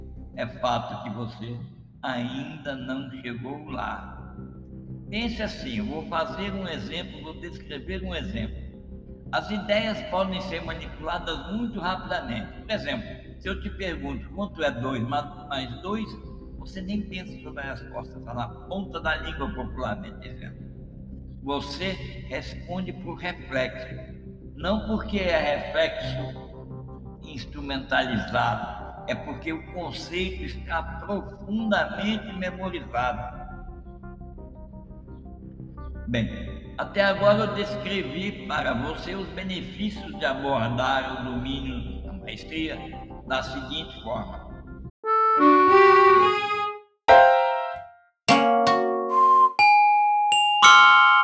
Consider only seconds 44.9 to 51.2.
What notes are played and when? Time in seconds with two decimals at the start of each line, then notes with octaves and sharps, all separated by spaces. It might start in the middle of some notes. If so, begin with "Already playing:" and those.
45.06 A4
45.40 D4 F#4
45.69 G4
46.19 G#4
47.08 C5 E5 F5 G5 A#5
48.28 A#3 C#4 F#5
48.67 F#4
49.11 C6
49.59 G#5
50.32 F7
50.62 C6 D6 E6 F6 C#7 G7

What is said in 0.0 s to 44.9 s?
é fato que você ainda não chegou lá. Pense assim: eu vou fazer um exemplo, vou descrever um exemplo. As ideias podem ser manipuladas muito rapidamente. Por exemplo, se eu te pergunto quanto é 2 mais 2, você nem pensa sobre a resposta, está na ponta da língua, popularmente dizendo você responde por reflexo, não porque é reflexo instrumentalizado, é porque o conceito está profundamente memorizado. Bem, até agora eu descrevi para você os benefícios de abordar o domínio da maestria da seguinte forma.